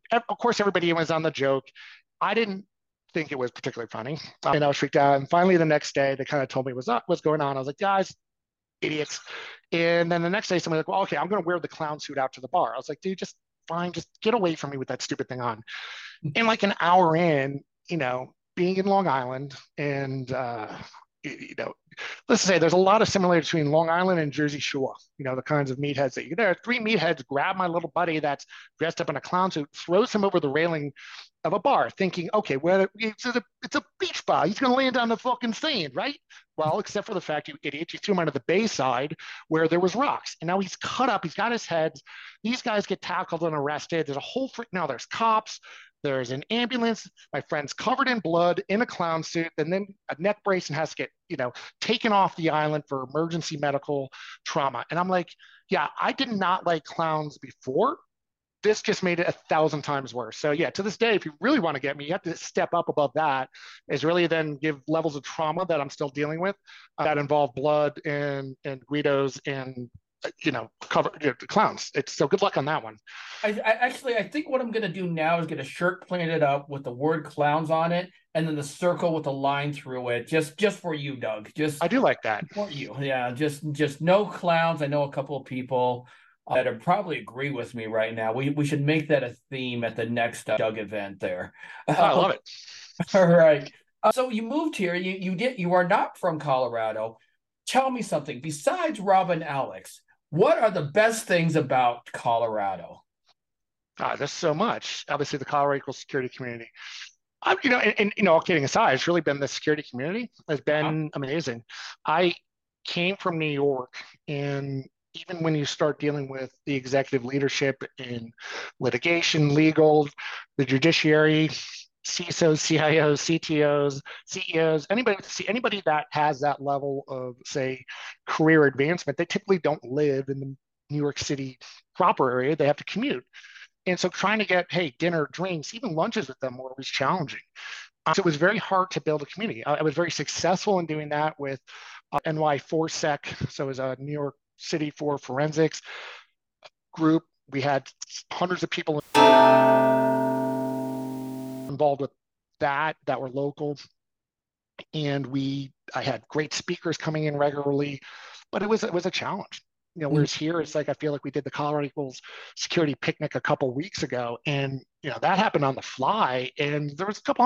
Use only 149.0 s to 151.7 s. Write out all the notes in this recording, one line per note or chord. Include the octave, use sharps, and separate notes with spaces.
C3 A3 D4 D#4